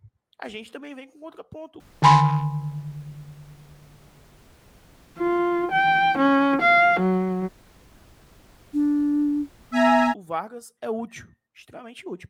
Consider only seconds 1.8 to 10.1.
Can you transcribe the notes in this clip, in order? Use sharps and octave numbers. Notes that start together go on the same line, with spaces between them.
D3 D#3 G#5 B5 C6
F4
G5
C#4
F5
F#3
D4
B3 E5 G#5 A#5